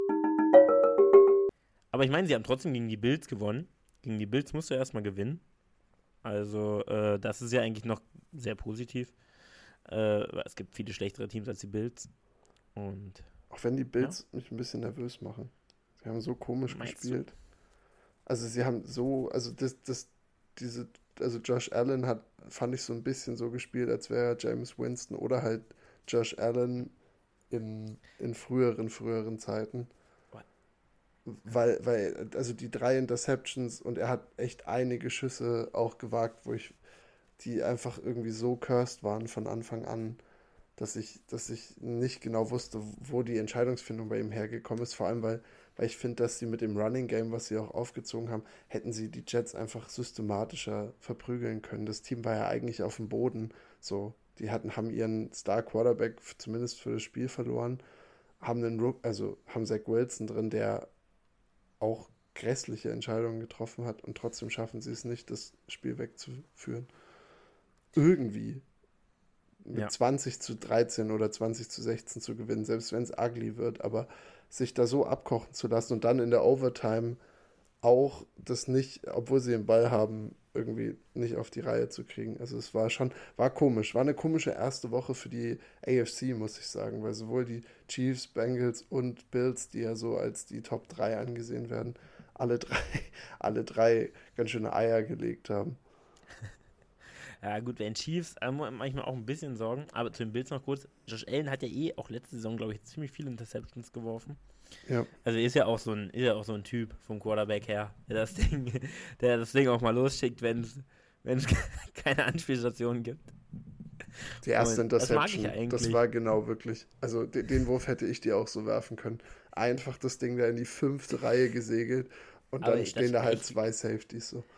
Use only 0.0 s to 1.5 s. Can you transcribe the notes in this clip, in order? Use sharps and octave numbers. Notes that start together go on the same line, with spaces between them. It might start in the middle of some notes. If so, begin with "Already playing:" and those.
Already playing: G4
D#4
D#4
D#4
F4 C#5 F5
A#4
A#4
G4
G4
G4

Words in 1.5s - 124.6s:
aber ich meine, sie haben trotzdem gegen die Bills gewonnen. Gegen die Bills musst du erstmal gewinnen. Also, äh, das ist ja eigentlich noch sehr positiv. Äh, es gibt viele schlechtere Teams als die Bills. Und. Auch wenn die Bills ja. mich ein bisschen nervös machen. Sie haben so komisch Meinst gespielt. Du? Also, sie haben so, also das, das, diese also Josh Allen hat, fand ich so ein bisschen so gespielt, als wäre er James Winston oder halt Josh Allen in, in früheren, früheren Zeiten. Weil, weil, also die drei Interceptions und er hat echt einige Schüsse auch gewagt, wo ich, die einfach irgendwie so cursed waren von Anfang an, dass ich, dass ich nicht genau wusste, wo die Entscheidungsfindung bei ihm hergekommen ist. Vor allem, weil weil ich finde, dass sie mit dem Running Game, was sie auch aufgezogen haben, hätten sie die Jets einfach systematischer verprügeln können. Das Team war ja eigentlich auf dem Boden. So, die hatten, haben ihren Star Quarterback zumindest für das Spiel verloren, haben Rook, also haben Zach Wilson drin, der auch grässliche Entscheidungen getroffen hat und trotzdem schaffen sie es nicht, das Spiel wegzuführen. Irgendwie mit ja. 20 zu 13 oder 20 zu 16 zu gewinnen, selbst wenn es ugly wird, aber sich da so abkochen zu lassen und dann in der Overtime auch das nicht, obwohl sie den Ball haben, irgendwie nicht auf die Reihe zu kriegen. Also es war schon, war komisch, war eine komische erste Woche für die AFC, muss ich sagen, weil sowohl die Chiefs, Bengals und Bills, die ja so als die Top 3 angesehen werden, alle drei, alle drei ganz schöne Eier gelegt haben. Ja, gut, den Chiefs äh, manchmal auch ein bisschen Sorgen, aber zu den Bills noch kurz. Josh Allen hat ja eh auch letzte Saison, glaube ich, ziemlich viele Interceptions geworfen. Ja. Also ist ja auch so ein, ist ja auch so ein Typ vom Quarterback her, der das Ding, der das Ding auch mal losschickt, wenn es keine Anspielstationen gibt. Die erste Interception, das, das, war genau wirklich. Also den, den, Wurf hätte ich dir auch so werfen können. Einfach das Ding da in die fünfte Reihe gesegelt und dann stehen da halt echt, zwei Safeties so.